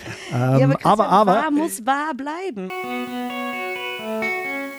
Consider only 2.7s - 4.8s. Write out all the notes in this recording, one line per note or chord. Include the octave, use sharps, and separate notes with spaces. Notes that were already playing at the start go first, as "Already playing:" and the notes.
Already playing: F#4
B3
B3
C#5
F#4
B4
A3
F#4
C#4